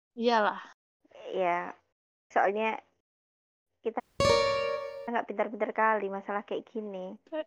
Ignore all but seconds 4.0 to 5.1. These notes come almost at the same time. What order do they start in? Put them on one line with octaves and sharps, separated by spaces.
C#5 D5 A#4